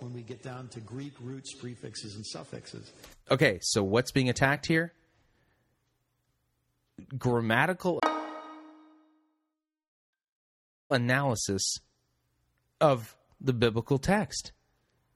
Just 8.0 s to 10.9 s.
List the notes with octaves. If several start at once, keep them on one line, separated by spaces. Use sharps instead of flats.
D#4 D#5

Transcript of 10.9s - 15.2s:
analysis of the biblical text.